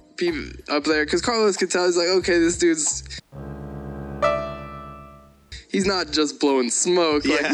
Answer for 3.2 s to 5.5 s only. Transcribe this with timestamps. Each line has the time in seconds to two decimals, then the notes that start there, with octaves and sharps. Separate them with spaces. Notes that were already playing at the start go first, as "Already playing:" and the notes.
3.33 C#2 D3
4.22 D5 E5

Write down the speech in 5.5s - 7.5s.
he's not just blowing smoke like Yeah.